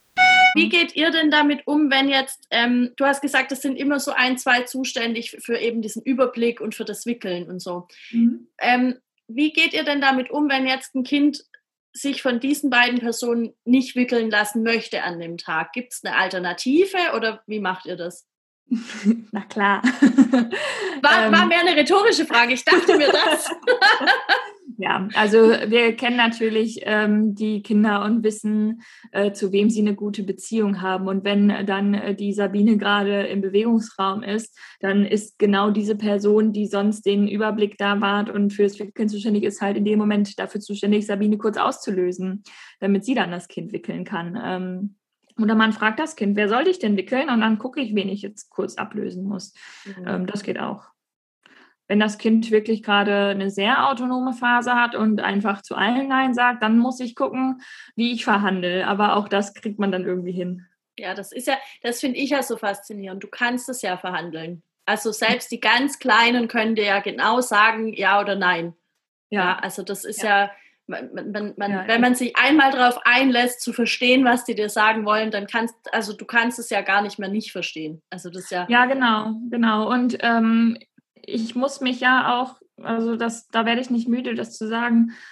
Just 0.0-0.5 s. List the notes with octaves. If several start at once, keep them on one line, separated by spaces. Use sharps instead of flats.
F#5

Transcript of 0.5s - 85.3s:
wie geht ihr denn damit um, wenn jetzt, ähm, du hast gesagt, es sind immer so ein, zwei zuständig für eben diesen Überblick und für das Wickeln und so. Mhm. Ähm, wie geht ihr denn damit um, wenn jetzt ein Kind sich von diesen beiden Personen nicht wickeln lassen möchte an dem Tag? Gibt es eine Alternative oder wie macht ihr das? Na klar. War, war ähm. mehr eine rhetorische Frage. Ich dachte mir das. Ja, also wir kennen natürlich ähm, die Kinder und wissen, äh, zu wem sie eine gute Beziehung haben. Und wenn dann äh, die Sabine gerade im Bewegungsraum ist, dann ist genau diese Person, die sonst den Überblick da wahrt und fürs Wickeln zuständig ist, halt in dem Moment dafür zuständig, Sabine kurz auszulösen, damit sie dann das Kind wickeln kann. Ähm, oder man fragt das Kind, wer soll dich denn wickeln? Und dann gucke ich, wen ich jetzt kurz ablösen muss. Mhm. Ähm, das geht auch wenn das Kind wirklich gerade eine sehr autonome Phase hat und einfach zu allen Nein sagt, dann muss ich gucken, wie ich verhandle. Aber auch das kriegt man dann irgendwie hin. Ja, das ist ja, das finde ich ja so faszinierend. Du kannst es ja verhandeln. Also selbst die ganz Kleinen können dir ja genau sagen, ja oder nein. Ja, ja also das ist ja, ja man, man, man, ja, wenn man sich einmal darauf einlässt, zu verstehen, was die dir sagen wollen, dann kannst, also du kannst es ja gar nicht mehr nicht verstehen. Also das ja. Ja, genau, genau. Und ähm, ich muss mich ja auch, also das, da werde ich nicht müde, das zu sagen,